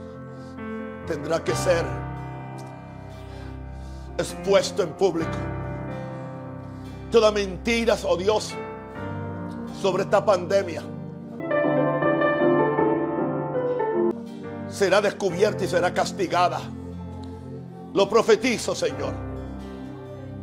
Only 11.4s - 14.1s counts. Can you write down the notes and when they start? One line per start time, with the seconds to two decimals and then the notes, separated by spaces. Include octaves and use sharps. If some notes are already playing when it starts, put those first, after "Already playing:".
Already playing: E2 D3 C4 E5
11.51 D5
11.64 D3 G3 C4
11.76 C5
12.02 E2 D5
12.21 D5
12.40 D3 G3 C4 F4
12.59 A4
12.78 E2 A4
13.16 D3 G3 C4
13.54 C3 B4
13.79 A4
13.92 F3 A3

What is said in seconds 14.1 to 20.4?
será descubierta y será castigada. Lo profetizo, Señor.